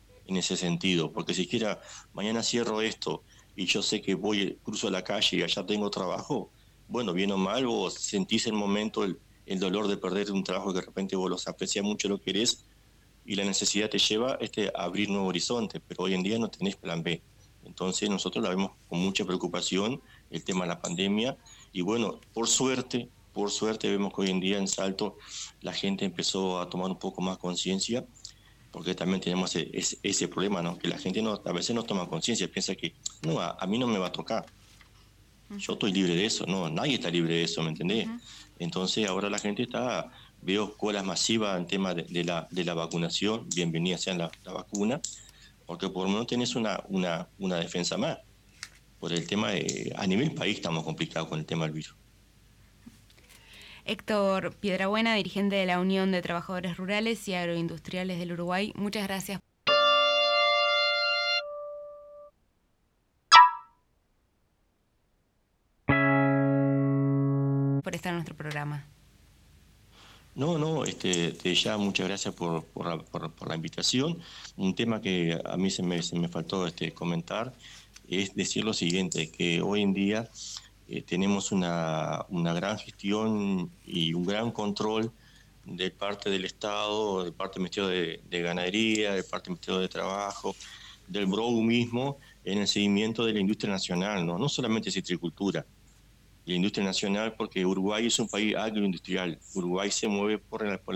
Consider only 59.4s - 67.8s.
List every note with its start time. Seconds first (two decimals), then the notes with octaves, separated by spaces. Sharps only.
59.68 D5 F5
63.32 A#5 B5 D6 E6 G#6
65.89 C#3 C#4 E5 G#5